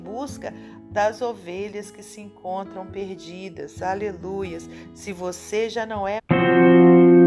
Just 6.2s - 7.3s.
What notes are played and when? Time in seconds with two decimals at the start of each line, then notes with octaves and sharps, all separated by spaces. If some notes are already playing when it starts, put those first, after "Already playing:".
6.31 F3 C4 F#4 C5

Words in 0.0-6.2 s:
busca das ovelhas que se encontram perdidas. Aleluias. Se você já não é